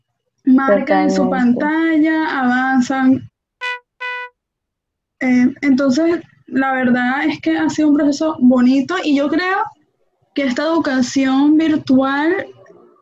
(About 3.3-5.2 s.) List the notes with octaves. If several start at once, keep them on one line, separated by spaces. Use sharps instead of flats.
B4
B4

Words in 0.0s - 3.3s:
Marcan en su pantalla, avanzan.